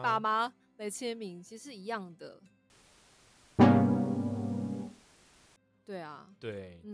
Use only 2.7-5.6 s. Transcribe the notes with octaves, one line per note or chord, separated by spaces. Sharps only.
G#2 C3 G3 A#3 B3 C#4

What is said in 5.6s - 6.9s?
对啊，对嗯。